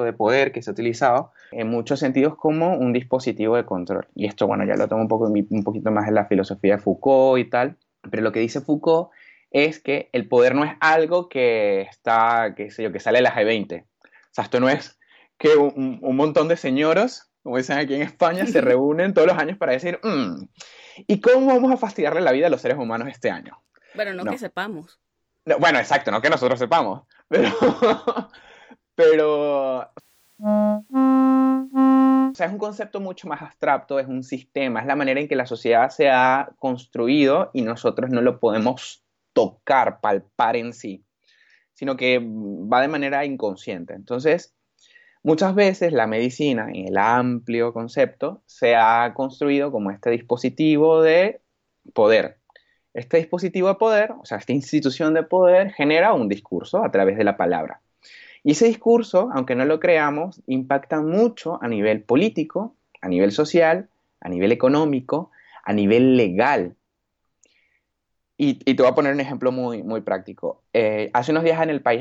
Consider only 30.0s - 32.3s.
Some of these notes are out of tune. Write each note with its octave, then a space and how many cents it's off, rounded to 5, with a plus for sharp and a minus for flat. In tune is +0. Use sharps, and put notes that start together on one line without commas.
G#3 +20
C4 +10
C4 +20